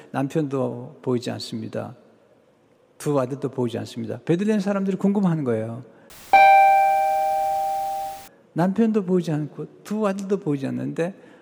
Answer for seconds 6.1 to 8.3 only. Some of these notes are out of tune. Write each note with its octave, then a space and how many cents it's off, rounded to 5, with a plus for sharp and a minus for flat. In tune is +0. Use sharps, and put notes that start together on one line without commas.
D#5 +0 G5 +0